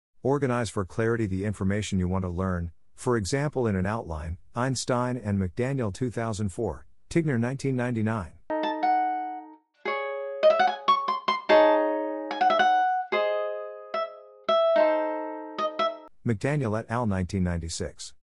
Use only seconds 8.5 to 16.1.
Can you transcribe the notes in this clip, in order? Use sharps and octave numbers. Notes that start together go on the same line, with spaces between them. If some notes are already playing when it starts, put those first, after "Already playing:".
Already playing: D#4 A4
A5
F#5
G#4 C#5
D#5
E5
F#5
G#5
C#6
C6
C6
D#4 G#4 C#5 A5
G#5
F#5
E5
F#5
G#4 C5 D#5
E5
E5
D#4 A4 C5
D#5
E5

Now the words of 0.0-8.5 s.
Organize for clarity the information you want to learn, for example, in an outline, Einstein and McDaniel 2004, Tigner 1999,